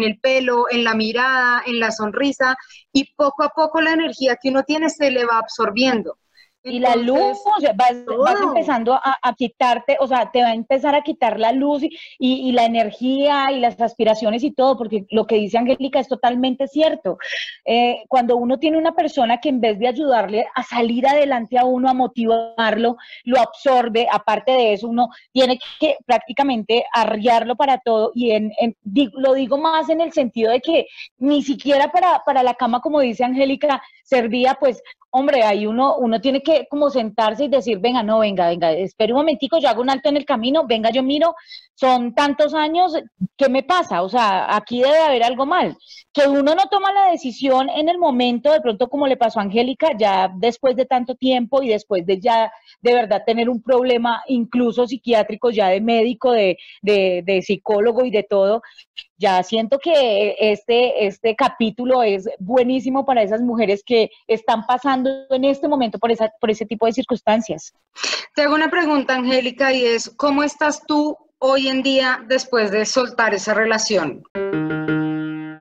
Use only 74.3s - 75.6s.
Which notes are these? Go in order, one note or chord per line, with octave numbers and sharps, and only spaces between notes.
G3
D#3
D#3
D#3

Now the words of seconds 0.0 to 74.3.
el pelo, en la mirada, en la sonrisa, y poco a poco la energía que uno tiene se le va absorbiendo y la luz, vas, empezando a, quitarte, o sea, te va a empezar a quitar la luz y, la energía y las aspiraciones y todo, porque lo que dice Angélica es totalmente cierto. Eh, cuando uno tiene una persona que en vez de ayudarle a salir adelante a uno, a motivarlo, lo absorbe, aparte de eso, uno tiene que prácticamente arriarlo para todo y en, lo digo más en el sentido de que ni siquiera para, para la cama, como dice Angélica, servía pues hombre, ahí uno, uno tiene que como sentarse y decir, venga, no, venga, venga, espere un momentico, yo hago un alto en el camino, venga, yo miro, son tantos años, ¿qué me pasa? O sea, aquí debe haber algo mal. Que uno no toma la decisión en el momento, de pronto como le pasó a Angélica, ya después de tanto tiempo y después de ya de verdad tener un problema incluso psiquiátrico, ya de médico, de, de, de psicólogo y de todo, ya siento que este, este capítulo es buenísimo para esas mujeres que están pasando en este momento por, esa, por ese tipo de circunstancias. Te hago una pregunta, Angélica, y es, ¿cómo estás tú hoy en día después de soltar esa relación?